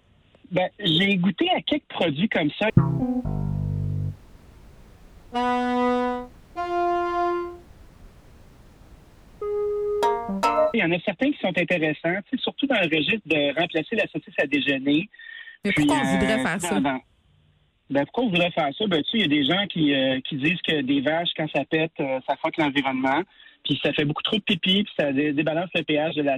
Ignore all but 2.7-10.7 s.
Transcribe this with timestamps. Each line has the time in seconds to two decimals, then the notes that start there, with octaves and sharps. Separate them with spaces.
2.77 D2 C3 E3
2.99 B3 C4
3.24 G1
5.34 B3
6.57 F4
9.41 G#4
10.03 A#3
10.28 G3
10.43 D3 A#3 E6
10.56 D#5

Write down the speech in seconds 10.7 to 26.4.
Il y en a certains qui sont intéressants, surtout dans le registre de remplacer la saucisse à déjeuner. Mais Puis, pourquoi on euh, voudrait faire ça? dans- Ben, pourquoi on voudrait faire ça? Ben, tu sais, il y a des gens qui, euh, qui disent que des vaches, quand ça pète, euh, ça fuck l'environnement. Puis ça fait beaucoup trop de pipi, puis ça dé- débalance le pH de la